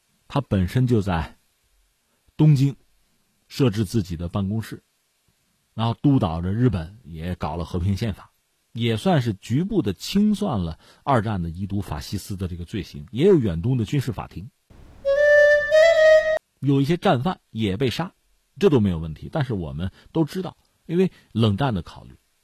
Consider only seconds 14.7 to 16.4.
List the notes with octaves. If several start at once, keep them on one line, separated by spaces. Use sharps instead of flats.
C#5
D5
D#5
E5
E5
D#5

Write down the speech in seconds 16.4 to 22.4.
有一些战犯也被杀，这都没有问题。但是我们都知道，因为冷战的考虑，